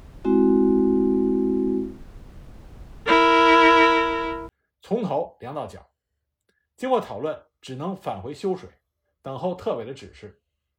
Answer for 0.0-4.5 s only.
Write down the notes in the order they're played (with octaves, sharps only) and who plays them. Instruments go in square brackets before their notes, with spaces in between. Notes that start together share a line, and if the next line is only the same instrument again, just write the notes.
[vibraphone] G#3 C4 E4 F#4
[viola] E4 A#4